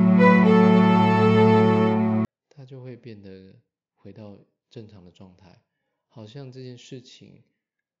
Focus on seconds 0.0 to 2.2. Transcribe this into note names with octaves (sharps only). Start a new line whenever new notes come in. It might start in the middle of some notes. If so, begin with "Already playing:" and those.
Already playing: A2 F#3
B4
A4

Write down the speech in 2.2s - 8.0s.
他就会变得回到正常的状态，好像这件事情